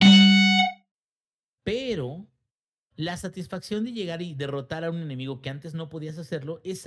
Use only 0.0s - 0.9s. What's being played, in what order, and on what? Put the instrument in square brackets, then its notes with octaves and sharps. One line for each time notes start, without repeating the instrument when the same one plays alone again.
[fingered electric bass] G3 [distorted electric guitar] F#5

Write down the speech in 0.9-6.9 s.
Pero la satisfacción de llegar y derrotar a un enemigo que antes no podías hacerlo es